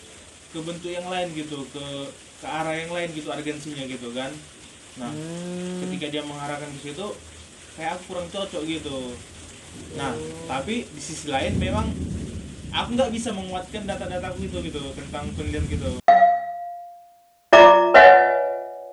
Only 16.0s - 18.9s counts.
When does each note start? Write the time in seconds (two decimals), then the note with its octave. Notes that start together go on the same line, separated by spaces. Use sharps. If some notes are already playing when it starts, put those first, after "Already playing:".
16.08 F5
17.53 F4 D5 E5 A#5 D6
17.94 B4 C#5 D#5 E5 F#5 G#5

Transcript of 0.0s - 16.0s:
ke bentuk yang lain gitu, ke ke arah yang lain gitu urgensinya gitu kan. Nah, Hmm, ketika dia mengarahkan ke situ kayak aku kurang cocok gitu. Nah tapi di sisi lain memang aku nggak bisa menguatkan data-dataku itu gitu tentang penelitian gitu.